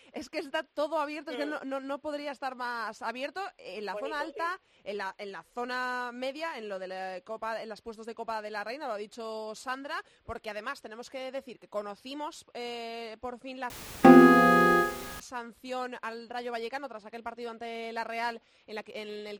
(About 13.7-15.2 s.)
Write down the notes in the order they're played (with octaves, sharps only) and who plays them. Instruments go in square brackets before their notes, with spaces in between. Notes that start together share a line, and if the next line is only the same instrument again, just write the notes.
[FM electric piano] F3 F4 G4 [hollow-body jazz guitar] B3 [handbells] C4 [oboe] G#4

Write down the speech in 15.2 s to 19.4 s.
sanción al Rayo Vallecano tras aquel partido ante la Real en, la que- en el